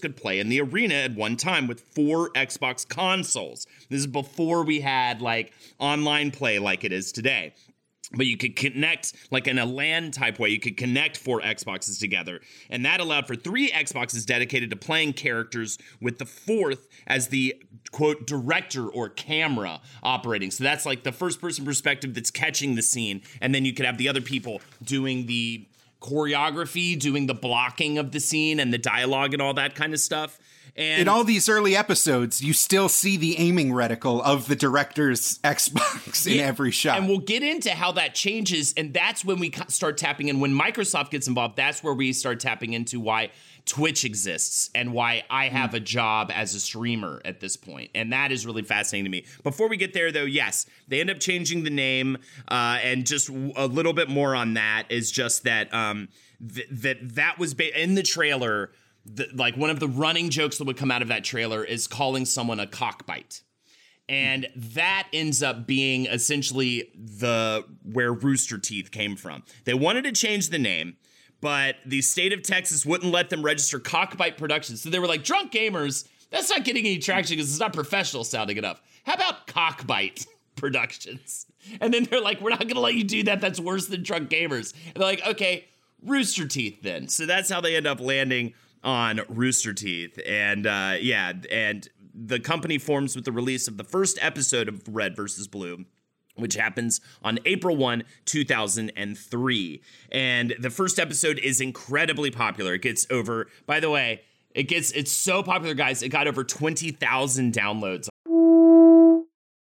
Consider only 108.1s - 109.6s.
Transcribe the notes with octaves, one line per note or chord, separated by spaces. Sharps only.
E4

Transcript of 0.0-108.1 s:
could play in the arena at one time with four Xbox consoles. This is before we had like online play like it is today but you could connect like in a LAN type way. You could connect four Xboxes together, and that allowed for three Xboxes dedicated to playing characters, with the fourth as the quote director or camera operating. So that's like the first person perspective that's catching the scene, and then you could have the other people doing the choreography, doing the blocking of the scene and the dialogue and all that kind of stuff. And in all these early episodes, you still see the aiming reticle of the director's Xbox in Yeah, every shot. And we'll get into how that changes. And that's when we start tapping in. When Microsoft gets involved, that's where we start tapping into why Twitch exists and why I have a job as a streamer at this point. And that is really fascinating to me. Before we get there, though, yes, they end up changing the name. Uh, and just a little bit more on that is just that um, th- that that was ba- in the trailer. The, like one of the running jokes that would come out of that trailer is calling someone a cockbite and that ends up being essentially the where Rooster Teeth came from. They wanted to change the name, but the state of Texas wouldn't let them register Cockbite Productions. So they were like, "Drunk Gamers, that's not getting any traction because it's not professional sounding enough. How about Cockbite Productions?" And then they're like, "We're not going to let you do that. That's worse than Drunk Gamers." And they're like, "Okay, Rooster Teeth then." So that's how they end up landing on Rooster Teeth. And uh, yeah, and the company forms with the release of the first episode of Red versus Blue. Which happens on April 1, 2003. And the first episode is incredibly popular. It gets over, by the way, it gets, it's so popular, guys. It got over 20,000 downloads